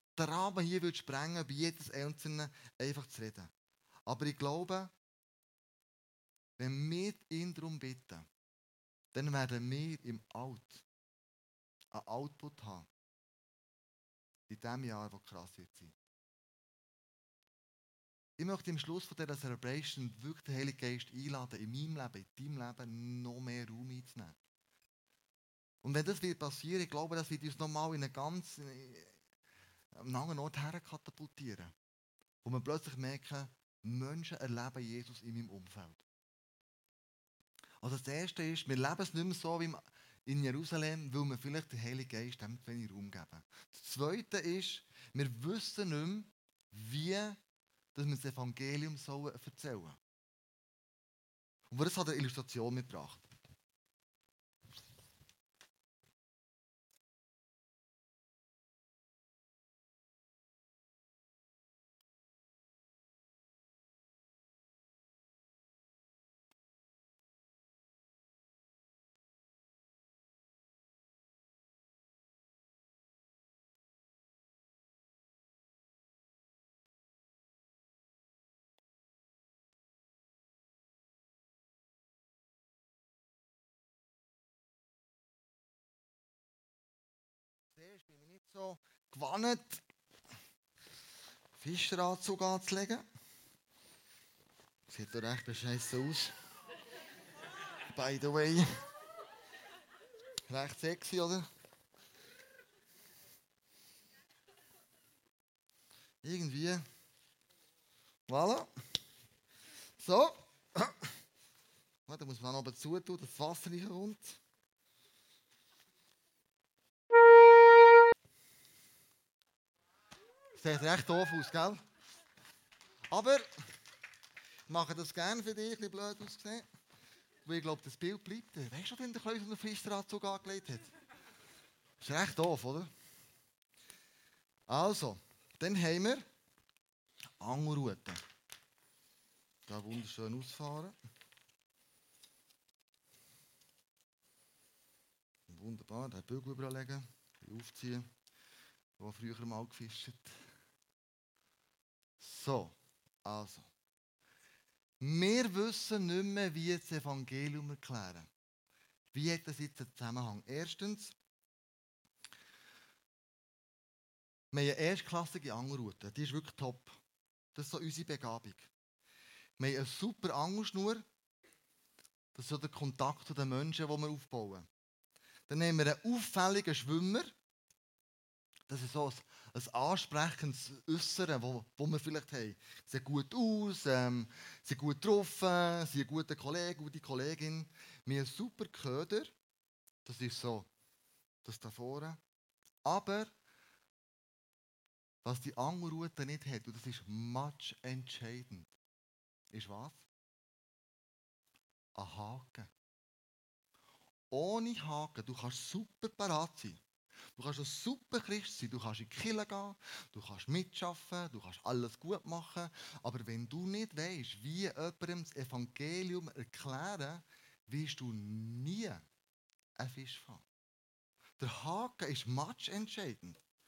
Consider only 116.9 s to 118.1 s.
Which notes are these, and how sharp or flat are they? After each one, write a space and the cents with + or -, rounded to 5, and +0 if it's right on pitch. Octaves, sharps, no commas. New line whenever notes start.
A#4 +0